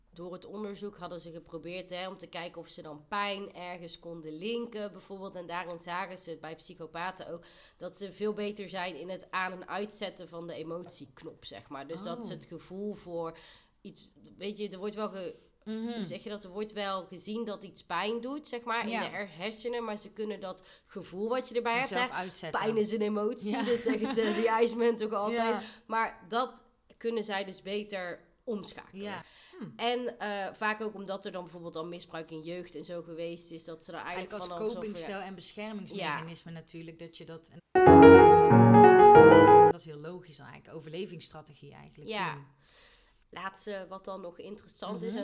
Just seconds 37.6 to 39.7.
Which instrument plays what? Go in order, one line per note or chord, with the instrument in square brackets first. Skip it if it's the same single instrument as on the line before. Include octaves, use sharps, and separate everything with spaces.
[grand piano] F#4
F#2 E3 G#4
A#4
F#4
G#4
A#2 F#3
G#4
F#4
G#4
G#2 E3 A#4
B4
G#4